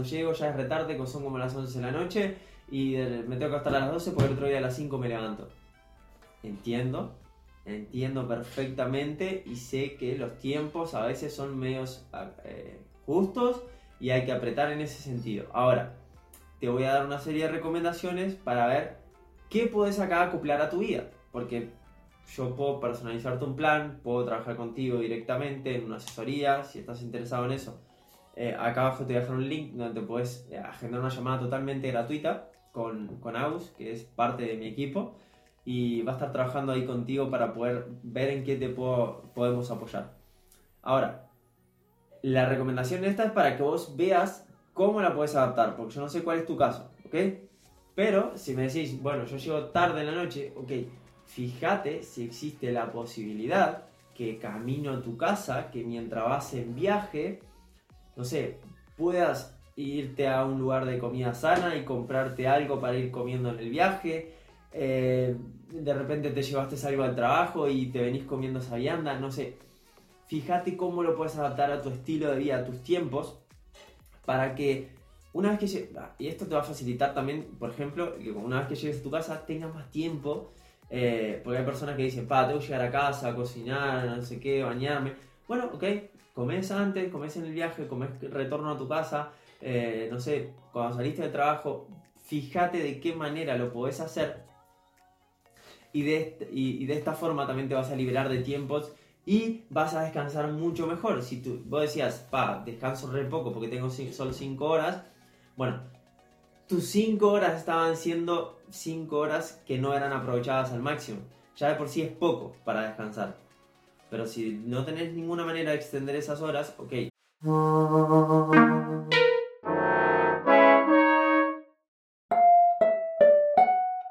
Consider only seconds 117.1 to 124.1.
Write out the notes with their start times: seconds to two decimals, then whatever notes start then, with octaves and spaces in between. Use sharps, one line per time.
117.42 D#3
118.53 A#3 D#4
119.12 A#4 B4
119.65 F#2 D#3 F3 F#3 A3 D#4
120.46 G#3 C#4 E4 B4 C#5
120.87 D#4 C#5
122.31 F5
122.81 E5
123.21 D5
123.57 F#5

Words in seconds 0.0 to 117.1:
llego ya es retarde, son como las 11 de la noche y me tengo que estar a las 12 porque el otro día a las 5 me levanto. Entiendo, entiendo perfectamente y sé que los tiempos a veces son medios eh, justos y hay que apretar en ese sentido. Ahora, te voy a dar una serie de recomendaciones para ver qué puedes acá acoplar a tu vida. Porque yo puedo personalizarte un plan, puedo trabajar contigo directamente en una asesoría, si estás interesado en eso. Eh, acá abajo te voy a dejar un link donde puedes eh, agendar una llamada totalmente gratuita con, con Aus, que es parte de mi equipo, y va a estar trabajando ahí contigo para poder ver en qué te puedo, podemos apoyar. Ahora, la recomendación esta es para que vos veas cómo la puedes adaptar, porque yo no sé cuál es tu caso, ¿ok? Pero si me decís, bueno, yo llego tarde en la noche, ok, fíjate si existe la posibilidad que camino a tu casa, que mientras vas en viaje, no sé, puedas irte a un lugar de comida sana y comprarte algo para ir comiendo en el viaje. Eh, de repente te llevaste algo al trabajo y te venís comiendo esa vianda, no sé. Fíjate cómo lo puedes adaptar a tu estilo de vida, a tus tiempos, para que una vez que y esto te va a facilitar también, por ejemplo, que una vez que llegues a tu casa tengas más tiempo eh, porque hay personas que dicen, pa, tengo que llegar a casa, cocinar, no sé qué, bañarme. Bueno, ok, comes antes, comes en el viaje, comes retorno a tu casa, eh, no sé, cuando saliste del trabajo, fíjate de qué manera lo podés hacer. Y de, y, de esta forma también te vas a liberar de tiempos y vas a descansar mucho mejor. Si tú, vos decías, pa, descanso re poco porque tengo solo 5 horas, bueno, tus 5 horas estaban siendo 5 horas que no eran aprovechadas al máximo. Ya de por sí es poco para descansar. Pero si no tenés ninguna manera de extender esas horas, ok,